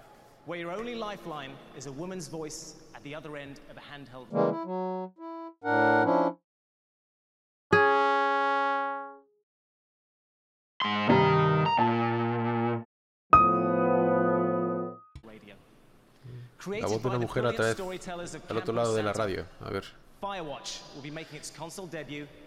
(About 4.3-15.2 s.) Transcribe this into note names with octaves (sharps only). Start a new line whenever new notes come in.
C#3 E3 G3 G#3 A#3
E4
F#3
E4
A2 D4 A#4 F#5
F3 C#4 D4 E4
C#4 G#4
G#2 C6
G2 C3 D#3 G3 A#5
A#5
A#2 A5
A2 F3 B3 D#6